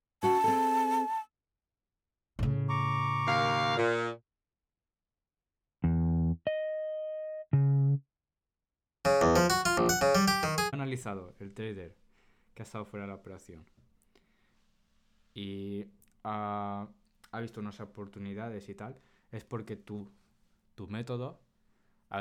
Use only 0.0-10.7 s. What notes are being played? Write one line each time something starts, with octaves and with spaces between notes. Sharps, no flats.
C#4 F#4 F#5 A5
C4 G#4 A4
A2 C#3
A#5 C#6 D6
D#2 A#4 F5
A#2
E2
D#5
C#3
C#3
E2
F3
F#4
F4
A#1
F#5
C#3
G3
G4
D#3
G#4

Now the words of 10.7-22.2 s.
analizado el trader que ha estado fuera de la operación y ha, visto unas oportunidades y tal, es porque tu método ha